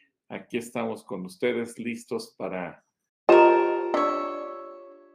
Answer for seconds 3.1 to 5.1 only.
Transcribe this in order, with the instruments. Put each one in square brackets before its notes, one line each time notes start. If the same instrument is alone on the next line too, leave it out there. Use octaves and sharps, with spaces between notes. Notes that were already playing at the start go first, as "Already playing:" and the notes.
[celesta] F4 G4 E7 [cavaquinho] A#4 A5 [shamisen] C5 D#5
[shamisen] D4 [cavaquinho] C#5 E5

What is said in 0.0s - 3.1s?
aquí estamos con ustedes listos para